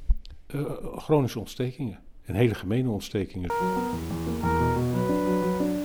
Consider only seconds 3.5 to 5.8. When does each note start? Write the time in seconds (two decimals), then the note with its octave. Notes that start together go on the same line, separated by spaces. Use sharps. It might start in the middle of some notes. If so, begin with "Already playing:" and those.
Already playing: A#4
3.60 F#3
3.76 B3
3.92 E2
4.10 E2
4.27 A#3
4.43 E2 A#4
4.60 B2
4.76 B2
4.93 F#3 B4
5.09 D4
5.26 F#3
5.42 F#3
5.60 D4